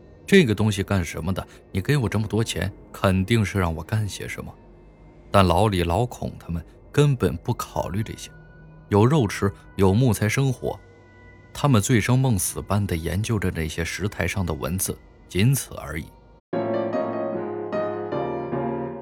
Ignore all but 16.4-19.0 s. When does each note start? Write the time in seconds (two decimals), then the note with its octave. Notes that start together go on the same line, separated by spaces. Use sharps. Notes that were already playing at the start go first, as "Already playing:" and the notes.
16.53 A2 F3 A#3 C#4 C#5
16.74 D5
16.93 A2 F3 A#3 C#4 D#5
17.13 D#5
17.32 G#2 F3 G#3
17.72 G#2 F3 G#3 D#5
18.12 D#2 C#3 F3 A#3 D5
18.52 D#2 C#3 F3 A#3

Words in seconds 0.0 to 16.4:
这个东西干什么的？你给我这么多钱，肯定是让我干些什么。但老李、老孔他们根本不考虑这些，有肉吃，有木材生火，他们醉生梦死般的研究着那些石台上的文字，仅此而已。